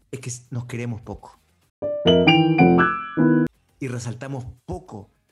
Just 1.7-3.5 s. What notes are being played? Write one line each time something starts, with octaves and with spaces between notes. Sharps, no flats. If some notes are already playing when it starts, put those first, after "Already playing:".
D5
F2 A#4 D#5 E5 F#7
D#3 E3 G5 D7 F7
F1 F3 C4 F#5 D7
D6 E6 F#6 G#6
D#3 B3 E4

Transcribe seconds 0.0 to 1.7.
es que nos queremos poco